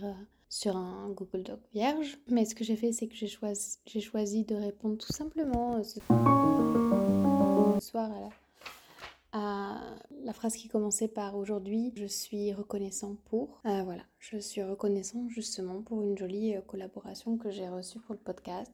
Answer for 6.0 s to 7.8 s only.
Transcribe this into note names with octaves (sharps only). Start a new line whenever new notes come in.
A#2
C#4 C#6
D#3
A#3
A#3
G3
G2
C#4
G3
G#3